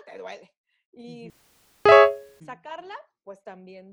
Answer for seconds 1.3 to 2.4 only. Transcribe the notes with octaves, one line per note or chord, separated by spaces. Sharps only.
G#4 C#5 E5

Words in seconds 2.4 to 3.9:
sacarla, pues también